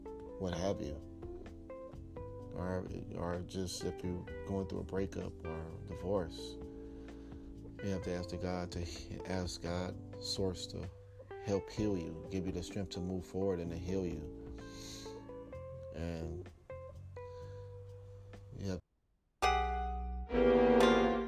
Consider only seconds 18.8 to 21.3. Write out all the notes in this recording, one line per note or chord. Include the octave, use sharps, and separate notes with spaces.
B1 G4 G#4 F#5
G#1 E2 C#3 A#3 B3 G4 A#4
F3 F4